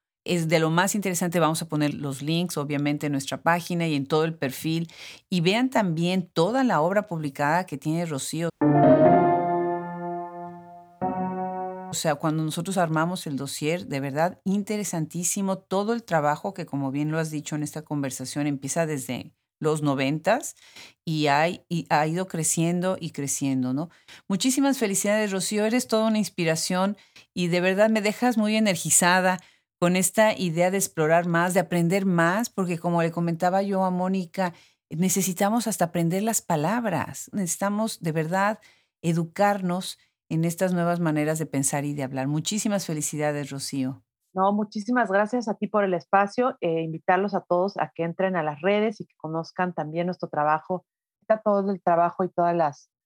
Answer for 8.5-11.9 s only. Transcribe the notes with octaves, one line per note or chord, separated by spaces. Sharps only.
D3 D4
F4
D#3 D#4
F3 F4
F#3 F#4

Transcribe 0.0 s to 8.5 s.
es de lo más interesante. Vamos a poner los links, obviamente, en nuestra página y en todo el perfil. Y vean también toda la obra publicada que tiene Rocío.